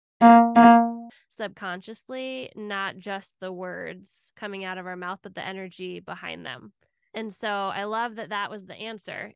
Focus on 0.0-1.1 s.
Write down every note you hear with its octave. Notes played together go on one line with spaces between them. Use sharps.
A#3
A#3